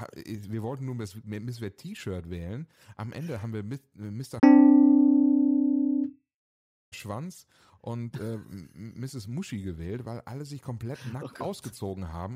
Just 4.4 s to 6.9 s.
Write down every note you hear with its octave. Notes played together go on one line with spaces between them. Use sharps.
C4 D4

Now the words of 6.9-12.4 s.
Schwanz und äh, Mrs. Muschi gewählt, weil alle sich komplett nackt oh ausgezogen haben.